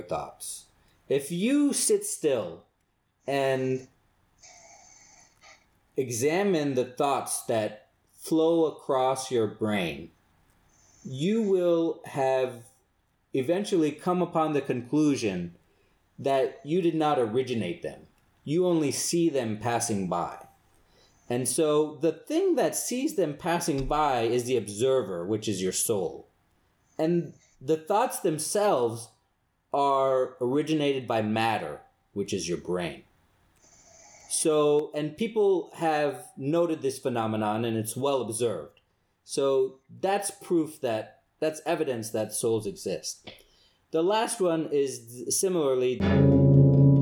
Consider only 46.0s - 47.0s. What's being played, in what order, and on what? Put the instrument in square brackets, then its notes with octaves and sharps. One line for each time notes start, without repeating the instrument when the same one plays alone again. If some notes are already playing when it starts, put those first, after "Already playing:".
Already playing: [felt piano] F2 G3
C#3
C#3
C#3
C#3